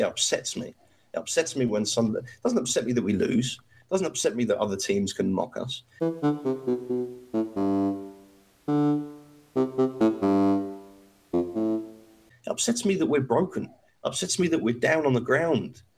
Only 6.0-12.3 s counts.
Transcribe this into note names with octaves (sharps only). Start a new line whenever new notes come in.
E3
D3
C3
B2
B2
A2
G2
D3
C3
C3
A2
G2
F2
A2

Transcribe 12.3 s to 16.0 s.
It upsets me that we're broken. It upsets me that we're down on the ground